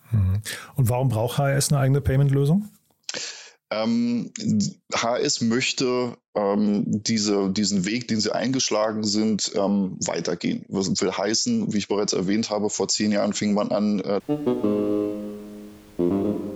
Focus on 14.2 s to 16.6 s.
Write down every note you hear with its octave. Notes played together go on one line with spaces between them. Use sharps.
D3
B2
G#2
F2
G2
G#2